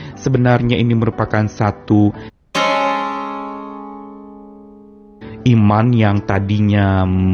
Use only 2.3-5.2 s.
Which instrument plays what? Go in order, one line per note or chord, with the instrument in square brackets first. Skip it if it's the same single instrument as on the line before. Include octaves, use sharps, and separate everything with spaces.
[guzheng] G#3 C#4 A4 A#5 C6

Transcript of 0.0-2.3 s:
sebenarnya ini merupakan satu